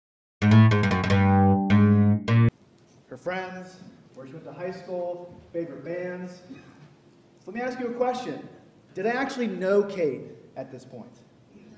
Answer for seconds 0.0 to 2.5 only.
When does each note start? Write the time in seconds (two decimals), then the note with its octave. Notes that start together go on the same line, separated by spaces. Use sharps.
0.42 G#2
0.51 A2
0.71 G#2
0.83 G2
0.91 F#2
1.04 F#2
1.10 G2
1.70 G#2
2.28 A#2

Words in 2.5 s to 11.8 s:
Her friends, where she went to high school, favorite bands. So let me ask you a question. Did I actually know Kate at this point?